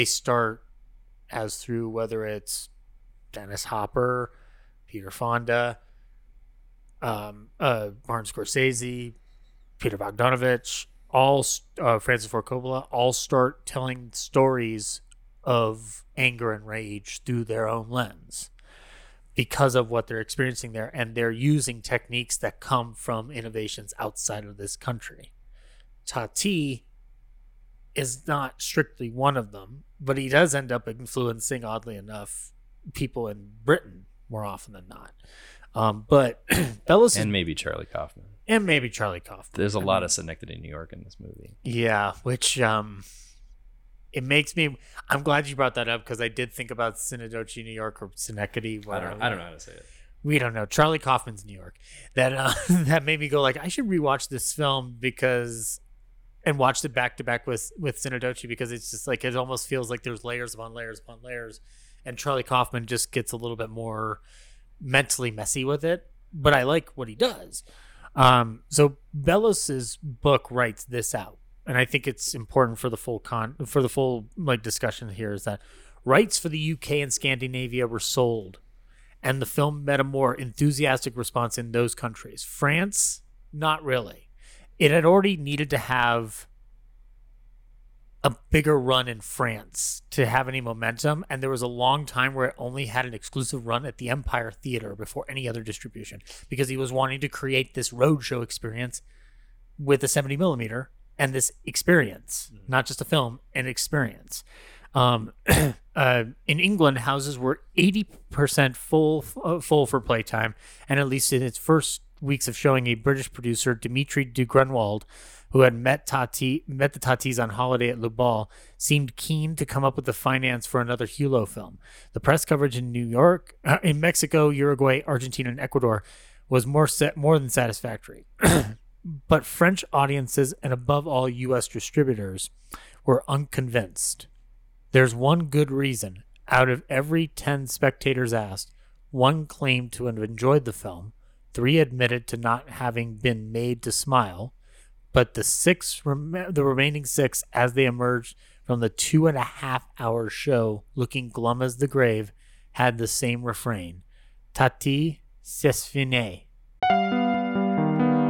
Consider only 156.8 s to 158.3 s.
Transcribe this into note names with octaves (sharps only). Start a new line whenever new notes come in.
F#5
G3 F5
B3
B3
G3
D#3
B3